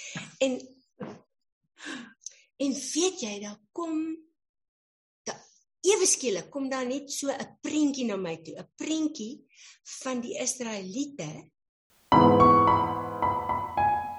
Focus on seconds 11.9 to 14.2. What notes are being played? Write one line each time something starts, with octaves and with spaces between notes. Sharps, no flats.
G#2 E3 B3 B5
C#6
B5
B5
B5
G#5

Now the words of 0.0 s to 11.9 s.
En en weet jy, daar kom ewe skielik kom daar net so 'n prentjie na my toe, 'n prentjie van die Israeliete